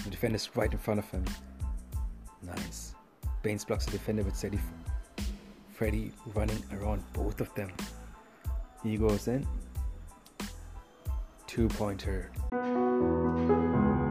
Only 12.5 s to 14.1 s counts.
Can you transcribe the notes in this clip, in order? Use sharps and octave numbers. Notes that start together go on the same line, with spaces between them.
B3
F#4
E2
B3
G#4
C#2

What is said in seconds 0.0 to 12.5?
The defender's right in front of him. Nice. Baynes blocks the defender with Steady Freddy running around both of them. He goes in. Two pointer.